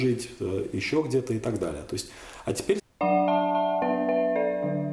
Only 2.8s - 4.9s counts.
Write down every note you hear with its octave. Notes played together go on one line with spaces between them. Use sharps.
F#3 D4 D5 F#5
E5 A5
E5 A5
F#3 B3 D4 B4 E5
B4 E5
A4 D5
D3 F#3 D4